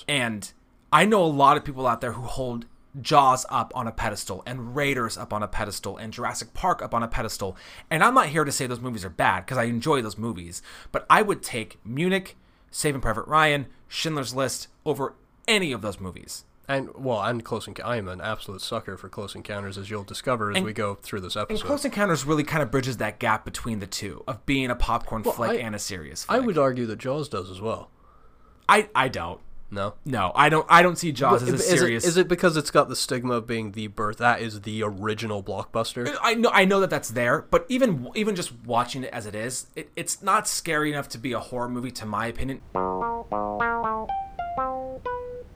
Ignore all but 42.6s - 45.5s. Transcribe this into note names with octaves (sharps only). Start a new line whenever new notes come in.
F#2
A#3
G#2
A#3
A3
G5
F5
C4
B4